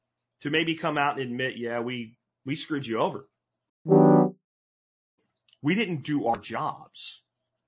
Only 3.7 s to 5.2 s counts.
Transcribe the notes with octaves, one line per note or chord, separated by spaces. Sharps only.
D#3 F#3 B3 D4 G4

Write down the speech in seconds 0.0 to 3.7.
to maybe come out and admit, yeah, we, we screwed you over.